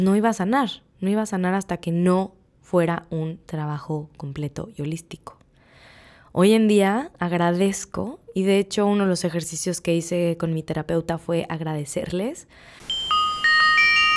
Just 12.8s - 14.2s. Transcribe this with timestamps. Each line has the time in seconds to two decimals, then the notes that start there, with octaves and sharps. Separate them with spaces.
12.90 G7
13.11 D#6
13.44 A#6
13.60 D#6
13.78 D7
13.96 F7